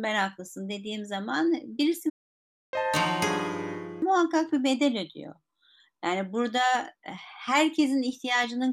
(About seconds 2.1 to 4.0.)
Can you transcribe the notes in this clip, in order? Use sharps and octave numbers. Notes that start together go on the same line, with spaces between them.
C5 D#5 A5
F3 F#3 D#4
G2 G#4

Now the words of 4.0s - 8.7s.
muhakkak bir bedel ödüyor. Yani burada herkesin ihtiyacının